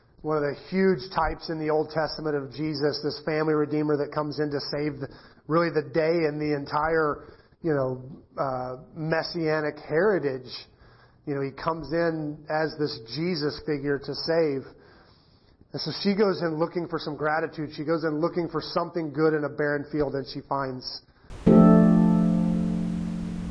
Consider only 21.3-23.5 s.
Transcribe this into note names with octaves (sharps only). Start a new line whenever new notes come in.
F3 A3 D4 G4 A4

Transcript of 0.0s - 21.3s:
one of the huge types in the Old Testament of Jesus, this family redeemer that comes in to save the, really the day and the entire, you know, uh, messianic heritage. You know, he comes in as this Jesus figure to save. And so she goes in looking for some gratitude. She goes in looking for something good in a barren field and she finds,